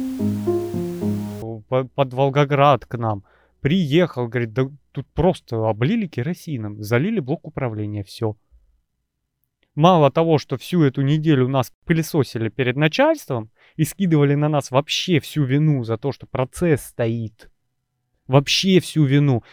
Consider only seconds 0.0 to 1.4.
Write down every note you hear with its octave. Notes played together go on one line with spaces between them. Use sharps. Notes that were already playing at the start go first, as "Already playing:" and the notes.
Already playing: C4
G#2
F4
F3
G#2